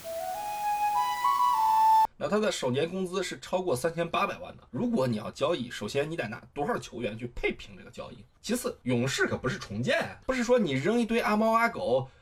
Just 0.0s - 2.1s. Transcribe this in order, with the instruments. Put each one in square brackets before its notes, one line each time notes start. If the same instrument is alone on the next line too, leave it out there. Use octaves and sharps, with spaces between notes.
[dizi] E5
F#5
G#5
B5
C#6
B5
A5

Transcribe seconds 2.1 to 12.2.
那他的首年工资是超过三千八百万的。如果你要交易，首先你得拿多少球员去配平这个交易？其次，勇士可不是重建，不是说你扔一堆阿猫阿狗。